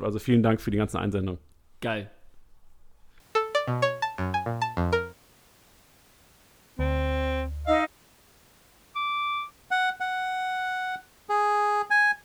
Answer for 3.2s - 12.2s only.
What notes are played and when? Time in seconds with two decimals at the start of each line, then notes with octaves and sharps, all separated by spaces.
3.35 A4
3.55 D5
3.68 B2
3.82 C#5
4.02 A5
4.18 F#2
4.34 G#5
4.46 A#2
4.62 A5
4.77 F2
4.93 A#4
6.79 D2 C4
7.67 D#4 D#5 F5 E6
8.96 D6
9.71 F#5
10.00 F#5
11.29 G#4
11.90 G#5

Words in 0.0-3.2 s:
Also vielen Dank für die ganzen Einsendungen. Geil.